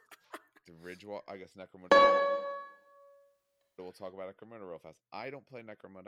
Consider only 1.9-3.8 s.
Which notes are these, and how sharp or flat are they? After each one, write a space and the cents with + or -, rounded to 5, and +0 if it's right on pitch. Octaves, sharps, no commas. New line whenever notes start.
C#5 +25